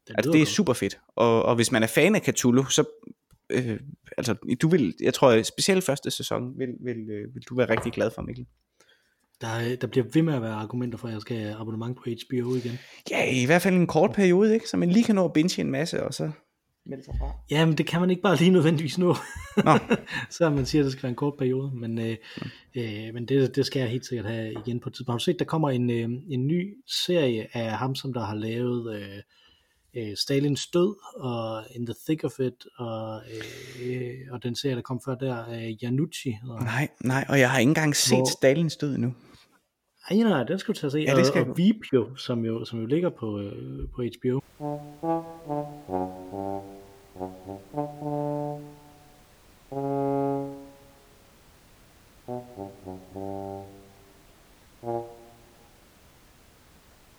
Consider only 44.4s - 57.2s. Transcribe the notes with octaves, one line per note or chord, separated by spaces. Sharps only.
D3
E3
D3
F#2
G2
F#2
G2
D3
D3
C#3
B2
G2
F#2
G2
A#2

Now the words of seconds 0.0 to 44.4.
Det Altså, det er super fedt. Og, og hvis man er fan af Cthulhu, så øh, altså, du vil, jeg tror specielt første sæson vil, vil, øh, vil du være rigtig glad for, Mikkel. Der, er- der bliver ved med at være argumenter for, at jeg skal have abonnement på HBO igen. Ja, i hvert fald en kort periode, ikke? Så man lige kan nå at binge en masse, og så melde sig fra. Ja, men det kan man ikke bare lige nødvendigvis nå. Nå. så man siger, at det skal være en kort periode. Men, øh, øh, men det, det skal jeg helt sikkert have igen på et tidspunkt. Har du set, der kommer en, øh, en ny serie af ham, som der har lavet øh, øh, Stalins død, og In the Thick of It, og, øh, og den serie, der kom før der, øh, Janucci. han. Nej, nej, og jeg har ikke engang set Hvor- Stalins død endnu. Ej, nej, den skal du tage at se. Ja, det skal og, og Veep jo, som jo, som jo ligger på, øh, på HBO.